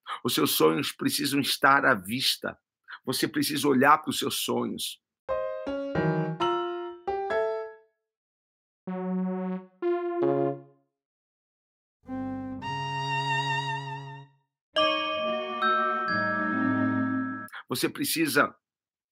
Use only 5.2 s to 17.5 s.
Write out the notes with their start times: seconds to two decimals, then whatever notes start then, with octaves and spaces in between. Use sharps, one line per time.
5.29 C5 D#5
5.67 C#4
5.95 D#3 E3 F#3
6.40 F4 A#5 E6 F#7
7.07 G4
7.30 A4 E5 G#6
8.87 F#3
9.82 F4
10.22 C#3
12.06 G1 C4
12.63 C#3 A#5
14.76 D#4 C#5 D#5 D6 D#7 G7
15.22 A#3 F#4
15.62 E6 G6
16.08 A2 G3 D#4 G#6
16.53 C4